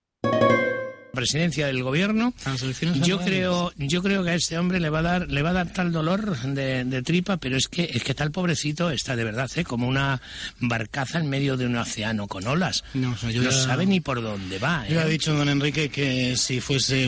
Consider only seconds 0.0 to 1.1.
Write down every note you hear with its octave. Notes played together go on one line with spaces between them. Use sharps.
C#5
D#5
C#5
C5